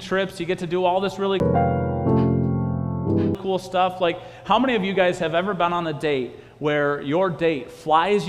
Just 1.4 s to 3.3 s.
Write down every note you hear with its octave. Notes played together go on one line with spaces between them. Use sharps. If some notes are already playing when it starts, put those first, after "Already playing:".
Already playing: F2 C3 D#3 G#3 B3 A#4 B4 C#5
F5 G5
F2 C3 F3 A3 C#4
G2 E3 G#3 B3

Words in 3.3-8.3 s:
cool stuff. Like, how many of you guys have ever been on a date where your date flies